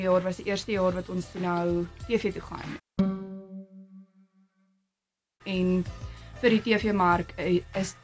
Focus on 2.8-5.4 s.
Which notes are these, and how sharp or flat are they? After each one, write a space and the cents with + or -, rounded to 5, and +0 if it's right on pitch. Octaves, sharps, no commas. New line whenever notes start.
G3 -40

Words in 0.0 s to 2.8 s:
jaar was die eerste jaar wat ons toe nou TV toe gaan.